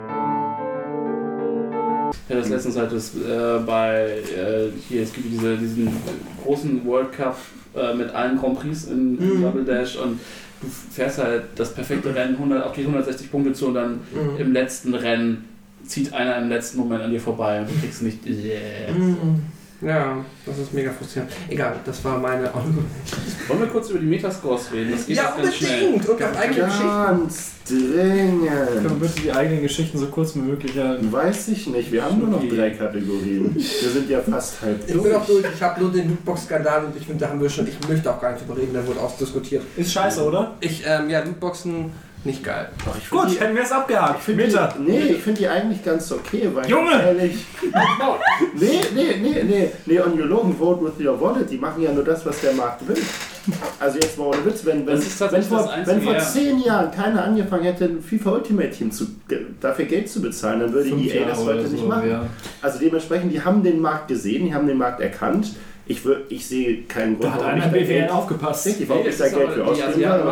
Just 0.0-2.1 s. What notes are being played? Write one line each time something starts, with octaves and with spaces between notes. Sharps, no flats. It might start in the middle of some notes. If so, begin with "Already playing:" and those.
Already playing: A2
D3 A4
D3
D3
C4
D3
A#3
A#3 G4
D3
A#3
D3
A#3 A4
D3